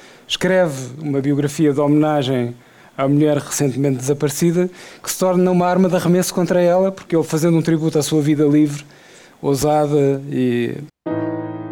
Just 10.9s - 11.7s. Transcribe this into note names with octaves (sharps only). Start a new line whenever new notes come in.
A2 E3 D#4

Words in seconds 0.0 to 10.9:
escreve uma biografia de homenagem à mulher recentemente desaparecida, que se torna uma arma de arremesso contra ela, porque ele, fazendo um tributo à sua vida livre, ousada e